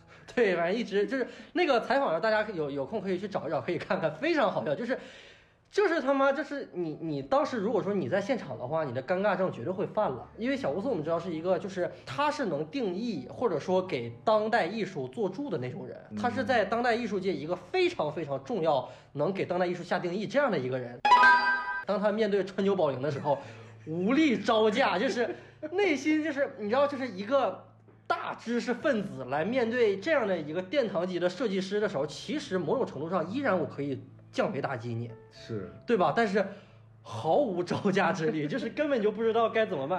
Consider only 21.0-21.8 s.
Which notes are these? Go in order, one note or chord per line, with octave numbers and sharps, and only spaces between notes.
G#5
B5
D#6
G6